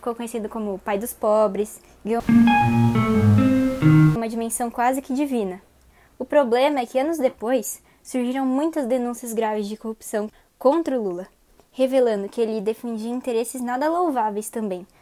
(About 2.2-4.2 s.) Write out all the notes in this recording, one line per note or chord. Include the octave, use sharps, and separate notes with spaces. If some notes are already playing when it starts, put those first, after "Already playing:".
A#3
G#5
A#2
A3
G#2
C4
D#3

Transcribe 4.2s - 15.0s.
uma dimensão quase que divina. O problema é que anos depois surgiram muitas denúncias graves de corrupção contra o Lula, revelando que ele defendia interesses nada louváveis também,